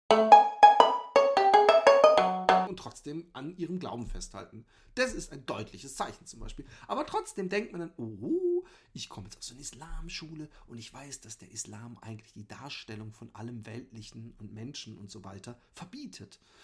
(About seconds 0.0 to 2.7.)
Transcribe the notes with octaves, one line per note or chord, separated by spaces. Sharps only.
A3
G#5
G#5
B5
C#5
G4
G#4
E5
C#5
D#5
F#3
F#3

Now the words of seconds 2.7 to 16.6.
und trotzdem an ihrem Glauben festhalten. Das ist ein deutliches Zeichen zum Beispiel. Aber trotzdem denkt man dann, oh, ich komme jetzt aus einer Islamschule und ich weiß, dass der Islam eigentlich die Darstellung von allem Weltlichen und Menschen und so weiter verbietet.